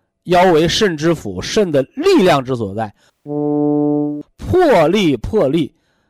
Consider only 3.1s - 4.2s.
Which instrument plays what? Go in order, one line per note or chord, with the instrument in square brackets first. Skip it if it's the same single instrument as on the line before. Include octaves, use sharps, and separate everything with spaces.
[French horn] D3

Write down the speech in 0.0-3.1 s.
腰为肾之府，肾的力量之所在，